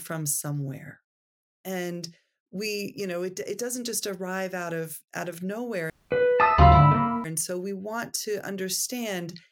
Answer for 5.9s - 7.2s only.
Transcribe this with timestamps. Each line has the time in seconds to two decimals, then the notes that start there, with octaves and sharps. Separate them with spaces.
6.12 B4
6.40 E5 A5 D#6 E6
6.58 D#2 C#3 F#3 F4 B5 E6
6.72 G#2 D3 E4
6.91 A3 A#3